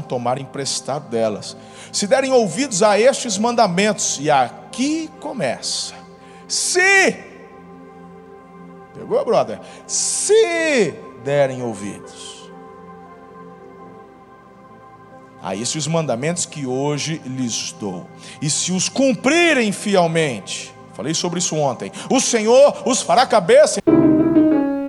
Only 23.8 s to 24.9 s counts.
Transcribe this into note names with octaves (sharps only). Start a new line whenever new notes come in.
D2 C3 D#3 E4
D#4
E4
D#4
C#4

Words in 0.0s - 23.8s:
tomar emprestado delas. Se derem ouvidos a estes mandamentos, e aqui começa. Se, pegou, brother? Se derem ouvidos a estes mandamentos que hoje lhes dou, e se os cumprirem fielmente, Falei sobre isso ontem. O Senhor os fará cabeça